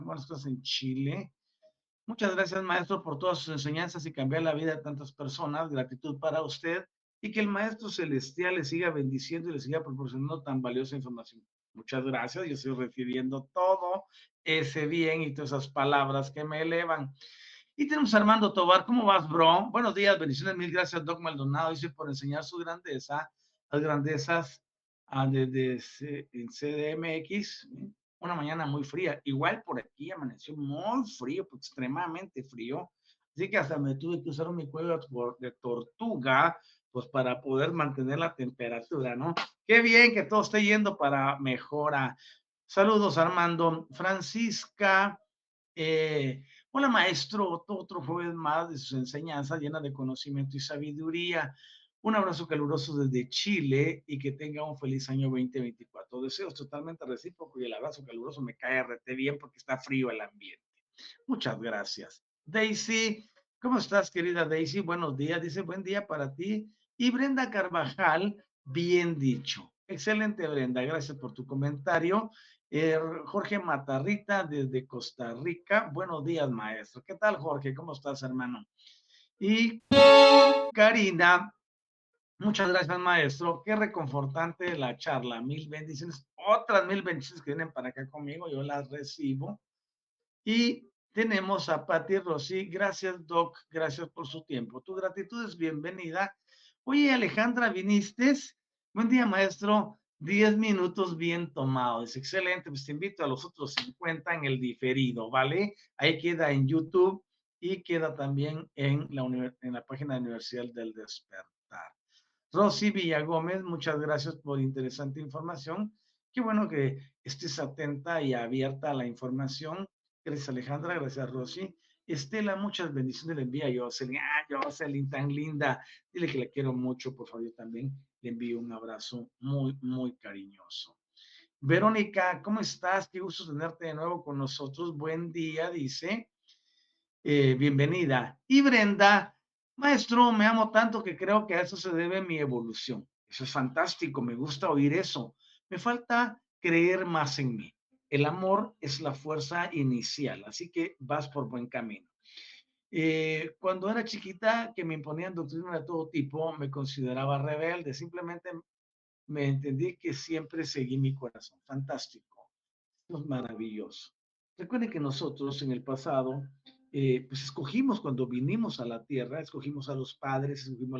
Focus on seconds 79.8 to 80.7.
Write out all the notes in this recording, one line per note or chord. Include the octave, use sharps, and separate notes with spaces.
C#4 A4 C#5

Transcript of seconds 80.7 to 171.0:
Karina, muchas gracias, maestro. Qué reconfortante la charla. Mil bendiciones. Otras mil bendiciones que vienen para acá conmigo, yo las recibo. Y tenemos a Patti Rossi. Gracias, Doc. Gracias por su tiempo. Tu gratitud es bienvenida. Oye, Alejandra, ¿viniste? Buen día, maestro. Diez minutos bien tomados. Excelente. Pues te invito a los otros 50 en el diferido, ¿vale? Ahí queda en YouTube y queda también en la, en la página de Universidad del Despertar. Rosy Villagómez, muchas gracias por interesante información. Qué bueno que estés atenta y abierta a la información. Gracias Alejandra, gracias Rosy. Estela, muchas bendiciones le envía a Jocelyn. Ah, Jocelyn, tan linda. Dile que la quiero mucho, por favor, yo también le envío un abrazo muy, muy cariñoso. Verónica, ¿cómo estás? Qué gusto tenerte de nuevo con nosotros. Buen día, dice. Eh, bienvenida. Y Brenda, maestro, me amo tanto que creo que a eso se debe mi evolución. Eso es fantástico, me gusta oír eso. Me falta creer más en mí. El amor es la fuerza inicial, así que vas por buen camino. Eh, cuando era chiquita, que me imponían doctrina de todo tipo, me consideraba rebelde. Simplemente me entendí que siempre seguí mi corazón. Fantástico. Es maravilloso. Recuerden que nosotros en el pasado eh, pues escogimos cuando vinimos a la tierra, escogimos a los padres, escogimos